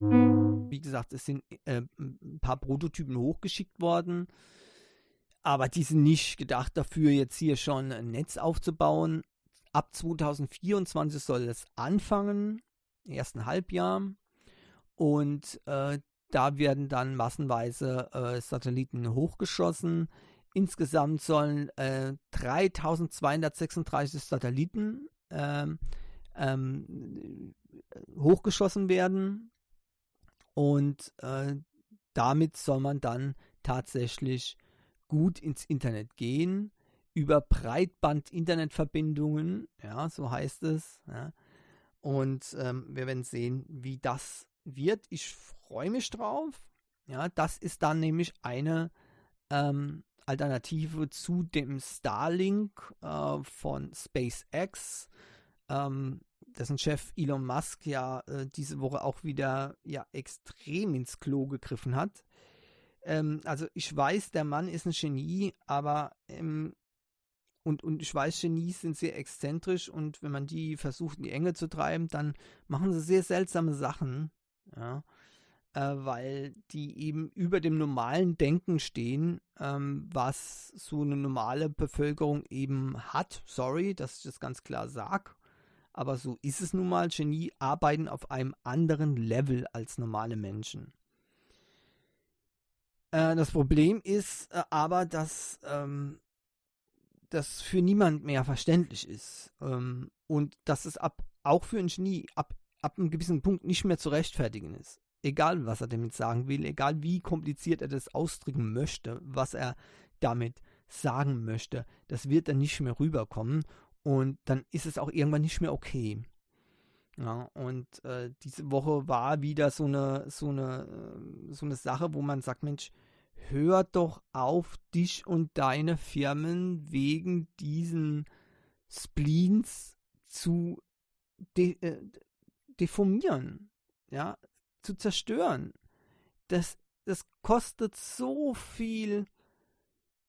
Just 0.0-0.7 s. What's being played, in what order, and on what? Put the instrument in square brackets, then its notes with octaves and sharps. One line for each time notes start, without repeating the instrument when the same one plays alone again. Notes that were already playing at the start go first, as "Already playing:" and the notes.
Already playing: [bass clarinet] G#2
[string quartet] B3